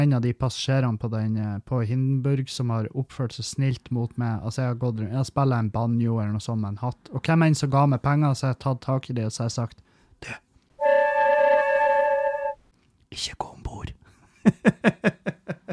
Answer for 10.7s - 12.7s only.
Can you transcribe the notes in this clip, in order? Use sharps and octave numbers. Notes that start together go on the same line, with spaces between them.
C#5 D5 A5